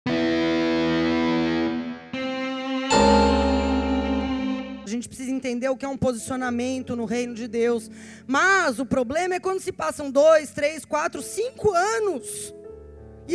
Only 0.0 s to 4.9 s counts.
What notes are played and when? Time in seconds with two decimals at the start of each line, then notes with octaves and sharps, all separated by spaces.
0.07 B3 E4
2.14 C4
2.91 C#2 A#4 A5